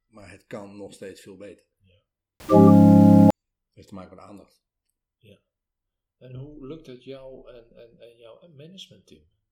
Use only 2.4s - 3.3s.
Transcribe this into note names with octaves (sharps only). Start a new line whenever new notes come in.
G#2 F3 G#3 C#4 G4